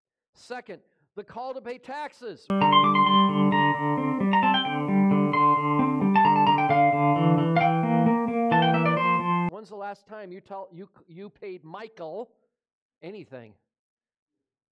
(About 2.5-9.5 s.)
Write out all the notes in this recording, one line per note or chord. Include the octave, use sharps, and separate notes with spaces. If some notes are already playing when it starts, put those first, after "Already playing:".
Already playing: G3
D3 A#5
C6
G3 D6
C6
G3 C6
D3
D3 A#5
D3
C4
G3
A#5
C4 A5
G5
D3 G5
G3
D3
D3 C6
D3
C4
G3
A5
D3 A#5
A5
D3 A#5
G5
D3 F5
D3
E3
E3
F5
E3 G5
A#3
A#3
A#3
E3 A5
G5
A#3 E5
D5
F3 C5
F3